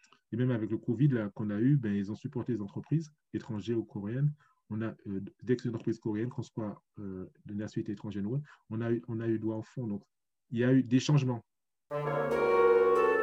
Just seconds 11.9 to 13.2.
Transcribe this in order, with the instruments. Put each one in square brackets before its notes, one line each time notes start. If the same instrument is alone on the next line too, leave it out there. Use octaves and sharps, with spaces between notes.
[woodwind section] D3
C2 A#3 C#5
[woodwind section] C#2 F#4 [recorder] A#4
[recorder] A4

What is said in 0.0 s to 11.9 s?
Et même avec le Covid qu'on a eu, ben, ils ont supporté les entreprises étrangères ou coréennes. On a, euh, dès que c'est une entreprise coréenne, qu'on soit euh, de nationalité étrangère ou on a, eu, on a eu droit au fond. Donc, il y a eu des changements.